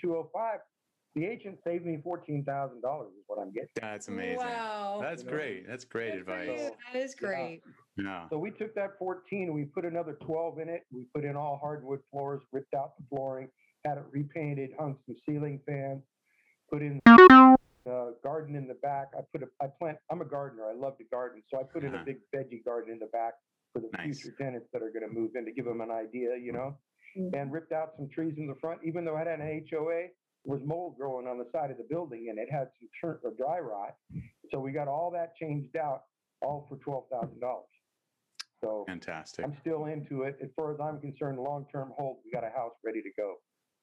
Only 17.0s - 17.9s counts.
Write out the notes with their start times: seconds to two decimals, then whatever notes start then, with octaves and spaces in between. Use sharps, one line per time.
17.06 A#3
17.18 F#4
17.30 C4